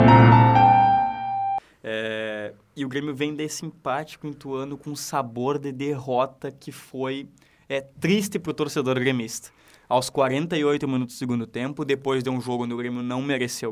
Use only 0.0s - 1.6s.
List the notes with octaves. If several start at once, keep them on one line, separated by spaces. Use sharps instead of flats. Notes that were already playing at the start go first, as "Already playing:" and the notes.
Already playing: C2 A#2 A3 C4
A#5
A5
G5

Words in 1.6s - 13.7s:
É, e o Grêmio vem desse empate com o Ituano com sabor de derrota que foi é, triste para o torcedor gremista. Aos 48 minutos do segundo tempo, depois de um jogo onde o Grêmio não mereceu